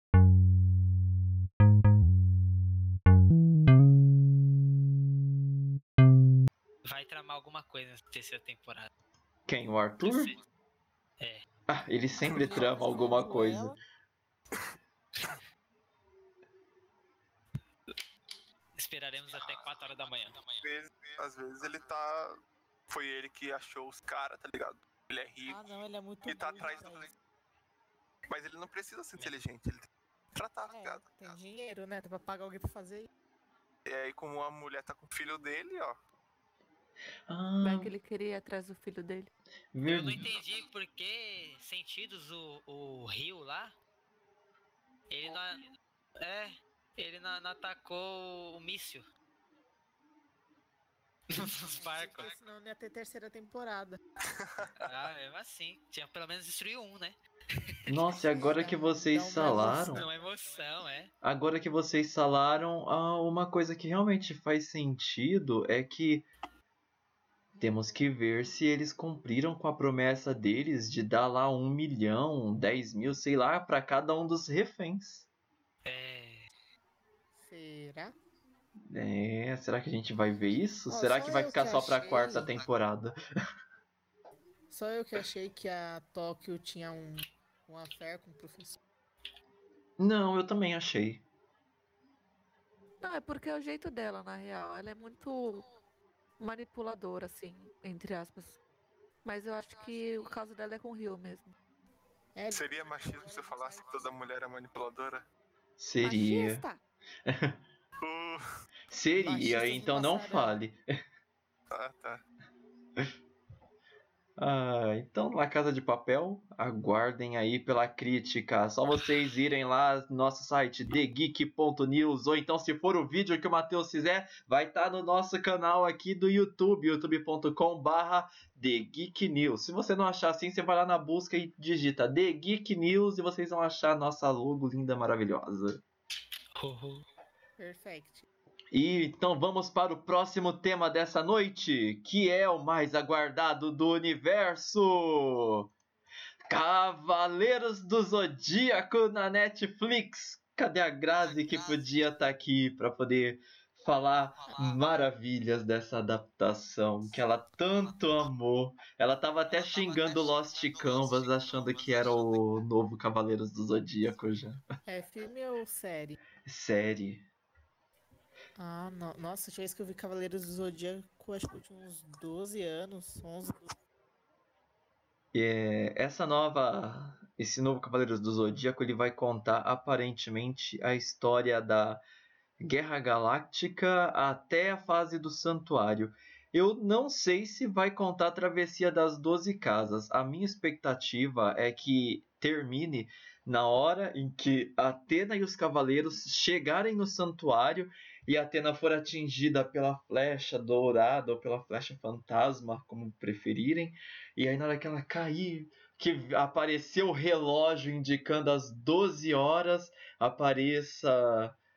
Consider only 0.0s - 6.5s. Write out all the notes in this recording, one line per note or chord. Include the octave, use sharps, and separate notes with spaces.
F#2
G#2
G#2
E2
F#2
F#2
E3
D#3
C3
C#3
C3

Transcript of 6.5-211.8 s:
Vai tramar alguma coisa nessa terceira temporada. Quem? O Arthur? Esse- Ah, ele sempre trama alguma coisa. Esperaremos até 4 horas da manhã. Às vezes, às vezes ele tá. Foi ele que achou os caras, tá ligado? Ele é rico Ah, não, ele é muito e tá atrás do. Mas ele não precisa ser inteligente, ele tem que tratar, tá É, ligado? tem dinheiro, né? Tem pra pagar alguém pra fazer isso. E aí, como a mulher tá com o filho dele, ó. Ah, Vai que ele queria ir atrás do filho dele. Eu não entendi por que sentidos o, o rio lá. Ele não. É. Ele não, não atacou o míssil. Nos barcos. Porque senão não ia ter terceira temporada. Ah, mesmo assim. Tinha pelo menos destruído um, né? Nossa, e agora que vocês Dá uma É emoção, é. agora que vocês falaram, ah, uma coisa que realmente faz sentido é que temos que ver se eles cumpriram com a promessa deles de dar lá um milhão, dez mil, sei lá, pra cada um dos reféns. É. Será? É, será que a gente vai ver isso? Ó, será que vai ficar que só pra achei. quarta temporada? Só eu que achei que a Tóquio tinha um, um affair com o professor. Não, eu também achei. Não, é porque é o jeito dela, na real. Ela é muito manipuladora, assim, entre aspas. Mas eu acho que o caso dela é com o Rio mesmo. É, Seria machismo se eu falasse que toda mulher é manipuladora? Seria. Machista! Uh, Seria, então não fale. ah, tá. Ah, então, La Casa de Papel, aguardem aí pela crítica. Só vocês irem lá no nosso site, thegeek.news, ou então, se for o vídeo que o Matheus fizer, vai estar tá no nosso canal aqui do YouTube, youtube.com/barra News. Se você não achar assim, você vai lá na busca e digita The Geek News e vocês vão achar a nossa logo linda, maravilhosa. Perfeito. E então vamos para o próximo tema dessa noite, que é o mais aguardado do universo. Cavaleiros do Zodíaco na Netflix. Cadê a Grazi que podia estar tá aqui para poder falar maravilhas dessa adaptação que ela tanto amou. Ela tava até xingando Lost Canvas, achando que era o novo Cavaleiros do Zodíaco já. É filme ou série? Série. Ah, no... nossa, a última vez que eu vi Cavaleiros do Zodíaco, acho que tinha uns 12 anos, 11. É, essa nova, esse novo Cavaleiros do Zodíaco, ele vai contar aparentemente a história da Guerra Galáctica até a fase do Santuário. Eu não sei se vai contar a travessia das Doze Casas. A minha expectativa é que termine na hora em que Atena e os cavaleiros chegarem no santuário e Atena for atingida pela flecha dourada ou pela flecha fantasma, como preferirem, e aí na hora que ela cair, que apareceu o relógio indicando as 12 horas, apareça